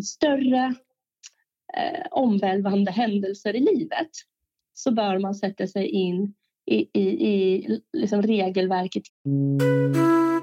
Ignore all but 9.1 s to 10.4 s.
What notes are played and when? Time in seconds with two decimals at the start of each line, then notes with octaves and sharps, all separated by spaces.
9.26 C#3
9.60 B4
9.93 E4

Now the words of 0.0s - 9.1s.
större eh, omvälvande händelser i livet så bör man sätta sig in i, i, i liksom regelverket